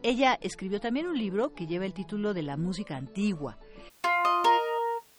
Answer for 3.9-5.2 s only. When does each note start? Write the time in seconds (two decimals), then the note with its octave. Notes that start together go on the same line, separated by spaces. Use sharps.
4.04 F4
4.25 D#5
4.44 A#4